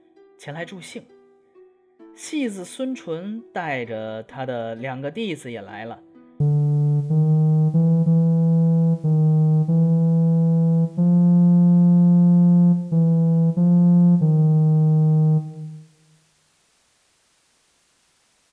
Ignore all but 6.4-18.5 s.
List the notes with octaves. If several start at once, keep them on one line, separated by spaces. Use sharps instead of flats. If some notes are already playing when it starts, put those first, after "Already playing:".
Already playing: D3
D#3
E3
E3
D#3
E3
F3
E3
F3
D#3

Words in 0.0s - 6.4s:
前来助兴，戏子孙淳带着他的两个弟子也来了。